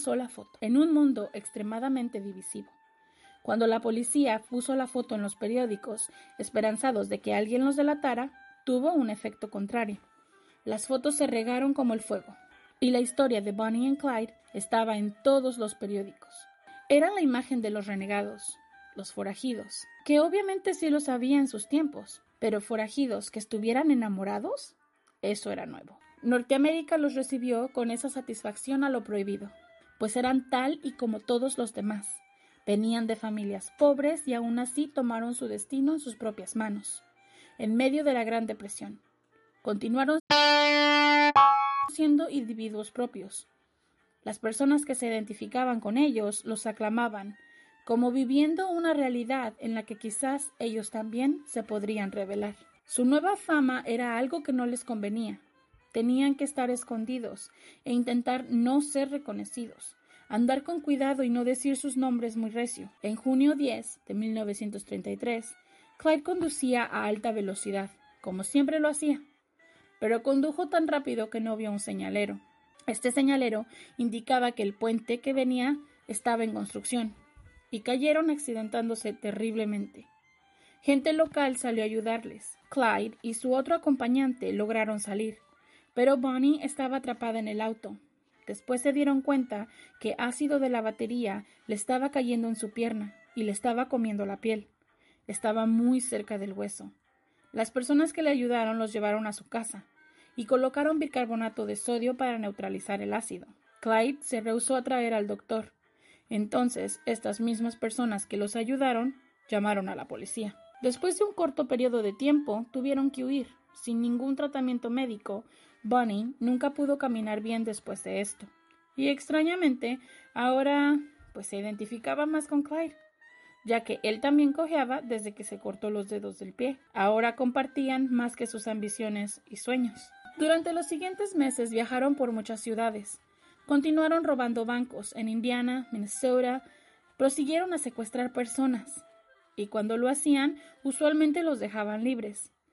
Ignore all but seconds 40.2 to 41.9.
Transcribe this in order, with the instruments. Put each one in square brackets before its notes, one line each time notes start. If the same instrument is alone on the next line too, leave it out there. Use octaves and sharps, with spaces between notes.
[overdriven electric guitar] D4
[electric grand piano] G#5 C#6 E6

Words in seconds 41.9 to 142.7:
siendo individuos propios. Las personas que se identificaban con ellos los aclamaban, como viviendo una realidad en la que quizás ellos también se podrían revelar. Su nueva fama era algo que no les convenía. Tenían que estar escondidos e intentar no ser reconocidos, andar con cuidado y no decir sus nombres muy recio. En junio 10 de 1933, Clyde conducía a alta velocidad como siempre lo hacía, pero condujo tan rápido que no vio un señalero. Este señalero indicaba que el puente que venía estaba en construcción, y cayeron accidentándose terriblemente. Gente local salió a ayudarles. Clyde y su otro acompañante lograron salir, pero Bonnie estaba atrapada en el auto. Después se dieron cuenta que ácido de la batería le estaba cayendo en su pierna y le estaba comiendo la piel. Estaba muy cerca del hueso. Las personas que le ayudaron los llevaron a su casa y colocaron bicarbonato de sodio para neutralizar el ácido. Clyde se rehusó a traer al doctor. Entonces, estas mismas personas que los ayudaron llamaron a la policía. Después de un corto periodo de tiempo, tuvieron que huir. Sin ningún tratamiento médico, Bunny nunca pudo caminar bien después de esto. Y extrañamente, ahora pues se identificaba más con Clyde ya que él también cojeaba desde que se cortó los dedos del pie. Ahora compartían más que sus ambiciones y sueños. Durante los siguientes meses viajaron por muchas ciudades. Continuaron robando bancos en Indiana, Minnesota, prosiguieron a secuestrar personas. Y cuando lo hacían, usualmente los dejaban libres.